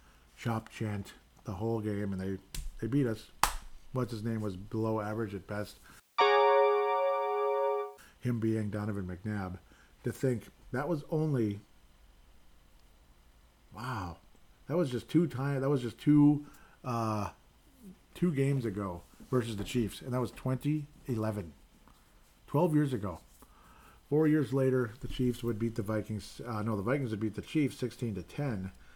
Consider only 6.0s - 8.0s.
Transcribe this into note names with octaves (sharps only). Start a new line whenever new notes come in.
G#4 C#5 F#5 A#5 D6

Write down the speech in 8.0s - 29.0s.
Him being Donovan McNabb. To think that was only wow, that was just two time. That was just two uh, two games ago versus the Chiefs, and that was 2011. 12 years ago. Four years later, the Chiefs would beat the Vikings. Uh, no, the Vikings would beat the Chiefs 16 to 10